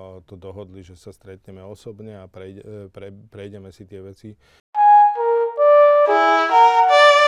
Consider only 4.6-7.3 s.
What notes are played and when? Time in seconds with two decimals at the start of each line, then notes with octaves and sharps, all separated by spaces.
4.76 G#5
5.17 A#4
5.59 D5
6.08 E4 G#4
6.52 A#4 F#5
6.90 D5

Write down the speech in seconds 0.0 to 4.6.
to dohodli, že sa stretneme osobne a prejde, pre, prejdeme si tie veci,